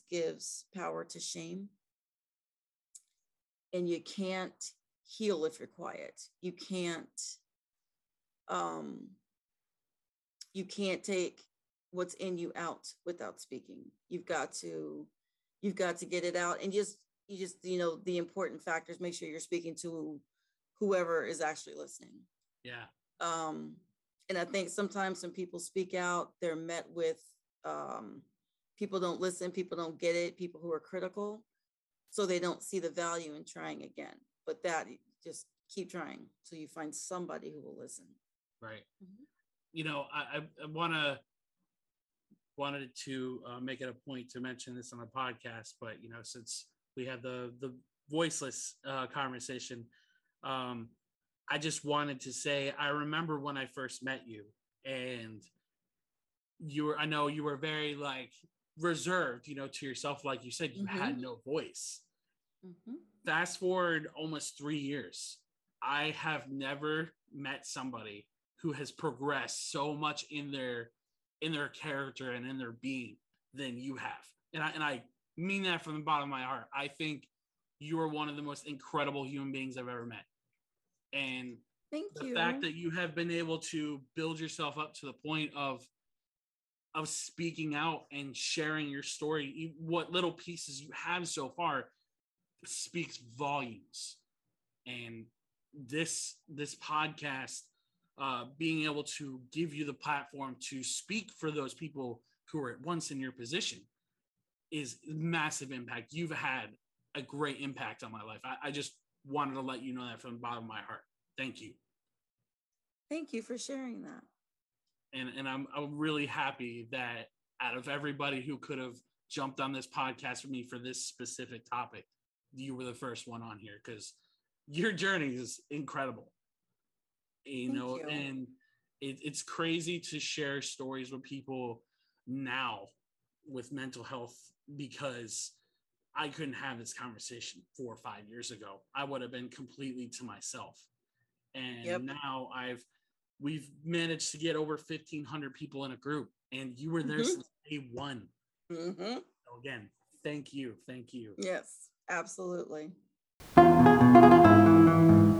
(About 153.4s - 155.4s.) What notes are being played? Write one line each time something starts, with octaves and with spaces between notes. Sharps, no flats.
E2 F4
B2
G#4
B2
F4
E2 G#4
F4
G#2 E4
E3
E3
G#2